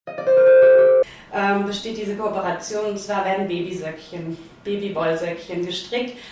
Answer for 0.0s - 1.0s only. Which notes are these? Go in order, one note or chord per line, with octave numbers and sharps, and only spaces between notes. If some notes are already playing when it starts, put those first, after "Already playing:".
D#5
D5
C5
A#4
A4
G4
G4